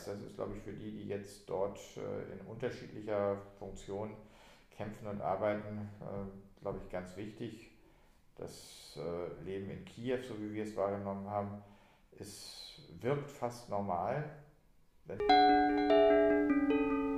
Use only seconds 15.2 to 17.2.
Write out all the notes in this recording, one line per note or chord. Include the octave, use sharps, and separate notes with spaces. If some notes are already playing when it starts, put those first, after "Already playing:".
Already playing: G#4
D4 F#5
D4
G#4
F#5
G#4 E5
D4
D4
C#4
A4
C#4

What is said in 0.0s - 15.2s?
das ist, glaube ich, für die, die jetzt dort äh, in unterschiedlicher Funktion kämpfen und arbeiten, äh, glaube ich, ganz wichtig das äh, Leben in Kiew, so wie wir es wahrgenommen haben, ist, wirkt fast normal, wenn